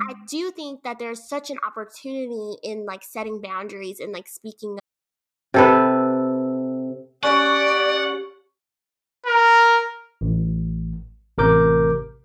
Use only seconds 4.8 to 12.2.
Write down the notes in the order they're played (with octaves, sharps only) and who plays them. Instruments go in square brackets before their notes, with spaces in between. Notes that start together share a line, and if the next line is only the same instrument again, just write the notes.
[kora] C3 A4 B4
[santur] C#4 C#5 [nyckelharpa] G4 [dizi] D5 [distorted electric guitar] F#5
[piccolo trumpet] A#4
[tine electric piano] A1
A1 C3 A#4 D6 G6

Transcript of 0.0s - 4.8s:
I do think that there's such an opportunity in like setting boundaries and like speaking